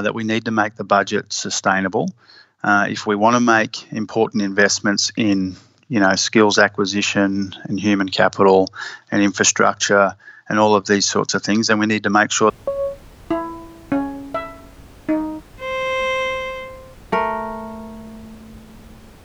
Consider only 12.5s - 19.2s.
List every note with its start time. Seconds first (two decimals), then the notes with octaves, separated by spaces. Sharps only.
12.67 C#5
13.31 E4
13.92 C#4
14.34 E5
15.09 D#4
15.61 C5
17.12 A3 A#4